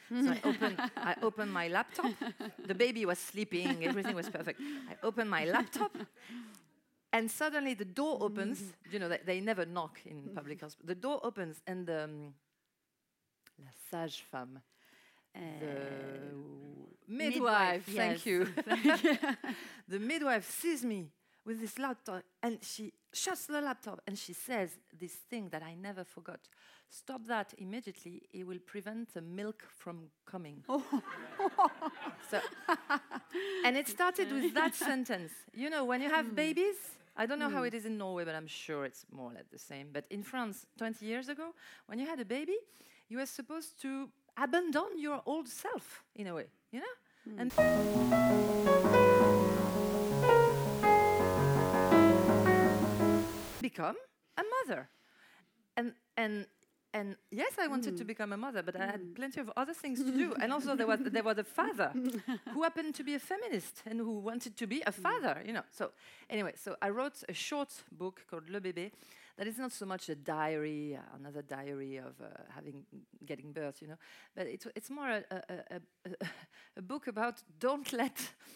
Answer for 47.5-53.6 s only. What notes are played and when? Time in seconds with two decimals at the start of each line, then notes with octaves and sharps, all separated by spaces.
47.58 E2 D#5
47.75 G#3
47.94 B2
48.12 B2 E5
48.30 G#3
48.47 G#3
48.66 F#3 C#5
48.84 G#2
48.93 B4
49.02 F#3
49.20 G#2
49.38 F#3
49.56 F#3
49.74 G#3
49.93 G#3
50.10 C#3
50.22 B4
50.29 C#3 A#4
50.47 C#3
50.65 G#3
50.83 F#2 G#4
51.01 F#2
51.19 F#2
51.37 C#3
51.55 F#2
51.73 F#2
51.91 G#2 E4
52.09 F#3
52.28 G#2
52.45 F#3 F#4
52.64 G#2
52.82 G#2
53.00 G#3 E4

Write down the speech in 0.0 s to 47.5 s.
so I opened, I opened my laptop. The baby was sleeping, everything was perfect. I opened my laptop and suddenly the door opens. You know, they, they never knock in public hospital. The door opens and um, la sage femme, the midwife, midwife, thank you. the midwife sees me with this laptop and she shuts the laptop and she says this thing that I never forgot. Stop that immediately, it will prevent the milk from coming. Oh. so, and it started with that sentence. You know, when you have hmm. babies, I don't know how hmm. it is in Norway, but I'm sure it's more or less the same. But in France, 20 years ago, when you had a baby, you were supposed to abandon your old self in a way, you know, and hmm.